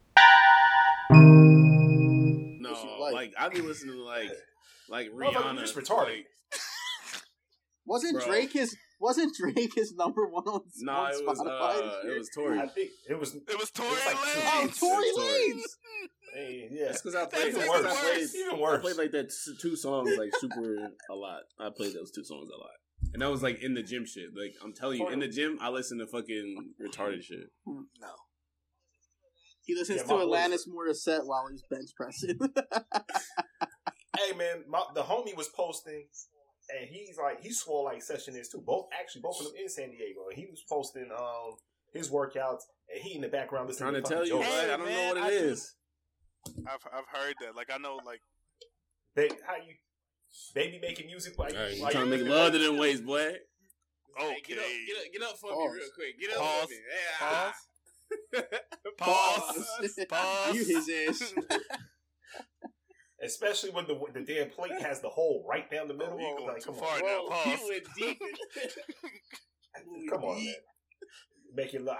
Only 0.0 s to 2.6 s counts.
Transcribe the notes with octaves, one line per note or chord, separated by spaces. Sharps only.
G5 A#5 B5 F#6 G#6 A6
C3 D#3 D#7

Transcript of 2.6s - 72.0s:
no, what you like, like. I be listening to like like Motherfucker, Rihanna. you just retarded. like- wasn't bro. Drake his wasn't Drake his number one on, no, on it was Spotify? uh, it was Tory. I think it was. It was Tory It's like two- oh, Lanez. Tory It's Lanez. Hey, yeah. That's because I played. even That's worse. 'cause I played. Even I played like that s- two songs like super a lot. I played those two songs a lot, and that was like in the gym shit. Like I'm telling you, in the gym, I listen to fucking retarded shit. No. He listens Yeah, to my boys- Alanis Morissette while he's bench pressing. hey man, my, the homie was posting, and he's like he swore like session is too. Both actually, both of them in San Diego. And he was posting um his workouts, and he in the background listening Trying to to tell you, Hey, but I don't man, know what it do- is. I've I've heard that. Like I know, like They, how you baby making music like, Hey, you like trying to make love to them ways, boy. okay. Get up, get up, get up for Pause. me real quick. Get up Pause. for me. Yeah. Pause. Pause. Pause. you his ass. especially when the the damn plate has the hole right down the middle. Oh, you going like, too come far on, now. Bro, Pause. he went deep. come on, man. Make it love.